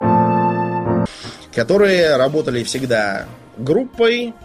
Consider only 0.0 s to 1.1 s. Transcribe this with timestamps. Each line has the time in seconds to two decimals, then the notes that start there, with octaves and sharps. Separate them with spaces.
0.01 A#2 F3 A3 C4 A5
0.85 A#2 F3 A3 C4 A#5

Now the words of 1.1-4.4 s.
которые работали всегда группой,